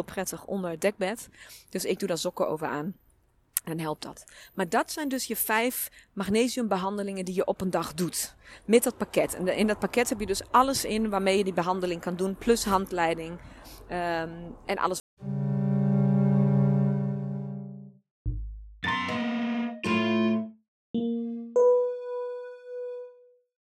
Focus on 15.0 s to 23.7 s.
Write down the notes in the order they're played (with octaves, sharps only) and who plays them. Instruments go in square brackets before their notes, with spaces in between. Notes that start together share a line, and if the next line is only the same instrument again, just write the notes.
[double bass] C#3 G3
[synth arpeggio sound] G#1
[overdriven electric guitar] F#2 C6 [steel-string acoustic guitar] B3 F#5 [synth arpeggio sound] A#5 A6
[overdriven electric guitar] A#3 B3 [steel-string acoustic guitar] D#5
[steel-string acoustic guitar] A2 A3 E4 [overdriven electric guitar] F4 C6
[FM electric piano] A#3
B4